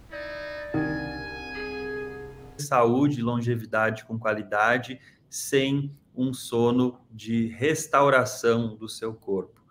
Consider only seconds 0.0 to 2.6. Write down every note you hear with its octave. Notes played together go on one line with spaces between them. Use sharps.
D#4 E4 D5
C2 D3 D#3 G#5
G#4